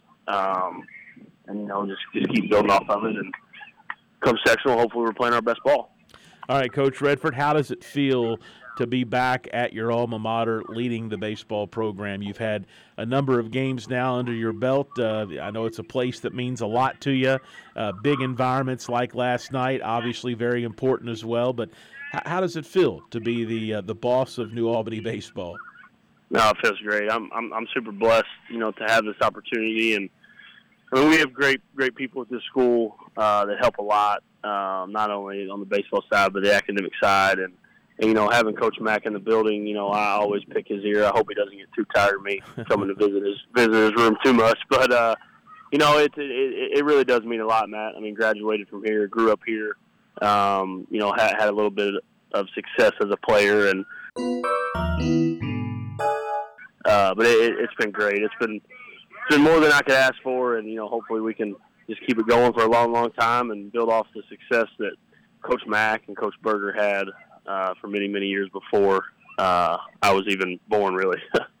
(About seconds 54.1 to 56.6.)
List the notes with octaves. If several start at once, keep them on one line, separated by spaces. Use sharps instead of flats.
B3 F4 B4
B4 D5 C#6 D6 E6 G6
D#2 F3 E5 A#5 F6
D#3 B3 E4
G#2 B2 D3
A4 D5 E5 G#5 D#6 F#6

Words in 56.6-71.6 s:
uh, but it, it's been great. It's been it's been more than I could ask for, and you know, hopefully we can just keep it going for a long, long time and build off the success that Coach Mack and Coach Berger had uh, for many, many years before uh, I was even born, really.